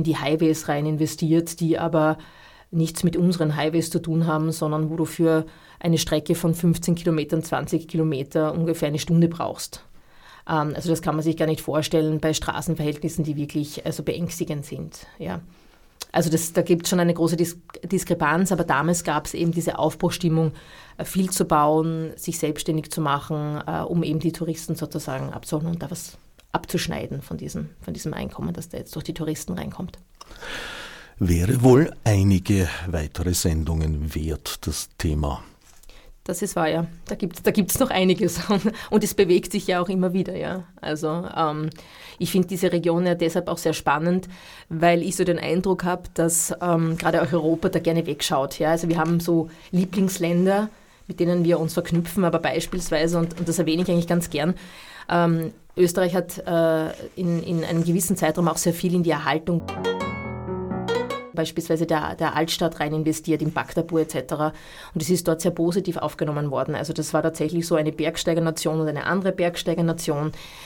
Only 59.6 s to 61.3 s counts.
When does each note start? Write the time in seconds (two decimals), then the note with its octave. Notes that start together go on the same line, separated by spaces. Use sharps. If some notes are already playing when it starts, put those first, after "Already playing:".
Already playing: F#1
59.68 G4
59.77 F#2
59.84 A#4
60.00 E1 C#5
60.24 E1
60.47 F#3
60.71 B1
60.88 A#4
60.94 B3 B4
61.10 C#5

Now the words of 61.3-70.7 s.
beispielsweise der, der Altstadt rein investiert, in Bagdabur etc. Und es ist dort sehr positiv aufgenommen worden. Also das war tatsächlich so eine Bergsteigernation und eine andere Bergsteigernation.